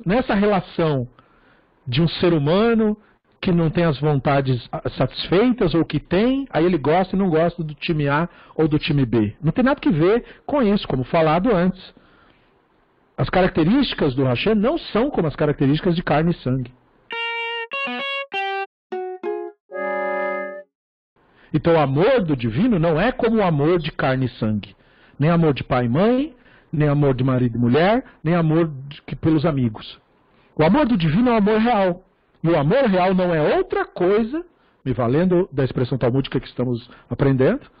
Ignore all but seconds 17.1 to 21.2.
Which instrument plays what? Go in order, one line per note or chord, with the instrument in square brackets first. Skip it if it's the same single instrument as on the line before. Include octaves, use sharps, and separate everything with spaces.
[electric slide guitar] A#4
C#5
B3
C#5
G4
[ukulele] F#4
F4 G#4
[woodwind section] F#3 G3 C#4 G#4 D5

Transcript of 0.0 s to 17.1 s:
Não é essa relação de um ser humano que não tem as vontades satisfeitas ou que tem, aí ele gosta e não gosta do time A ou do time B. Não tem nada que ver com isso, como falado antes. As características do Hashem não são como as características de carne e sangue.